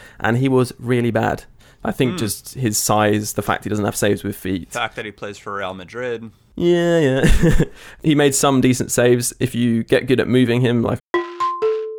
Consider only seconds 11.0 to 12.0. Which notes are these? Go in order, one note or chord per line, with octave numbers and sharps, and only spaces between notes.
F4
C6
A4